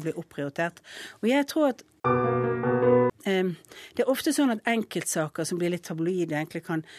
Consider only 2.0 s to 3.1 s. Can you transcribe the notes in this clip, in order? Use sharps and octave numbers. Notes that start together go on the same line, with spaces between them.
B2 D6
A#3
A#3
B2
B3